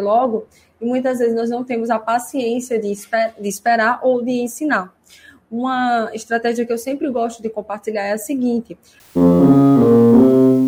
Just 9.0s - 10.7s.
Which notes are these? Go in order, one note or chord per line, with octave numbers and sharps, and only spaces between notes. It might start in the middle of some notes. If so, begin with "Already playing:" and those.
F2
C#3
A#2
C3